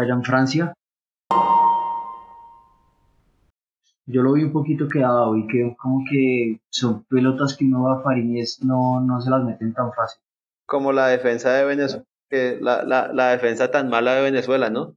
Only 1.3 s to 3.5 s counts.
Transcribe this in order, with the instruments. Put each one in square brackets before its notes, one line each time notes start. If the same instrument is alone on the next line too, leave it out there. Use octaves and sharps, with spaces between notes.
[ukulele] A#5 [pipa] C6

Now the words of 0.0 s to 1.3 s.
allá en Francia.